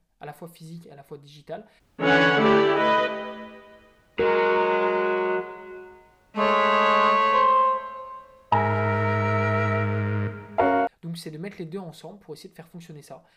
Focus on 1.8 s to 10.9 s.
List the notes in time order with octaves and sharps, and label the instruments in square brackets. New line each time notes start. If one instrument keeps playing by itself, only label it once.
[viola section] D3 E3 C#4 C#5 F#5
A3 E4 G4 D5
B4 D#5
[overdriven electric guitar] F#3 [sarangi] G#3 [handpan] A#4
[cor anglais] G#3 [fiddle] A3 C#5
[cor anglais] C5
[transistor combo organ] G#2 [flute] A#4 [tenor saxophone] E5 [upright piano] G#5 A#5
[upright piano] C#4 A#4 F5 [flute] F#4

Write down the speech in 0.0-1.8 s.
à la fois physique et à la fois digital.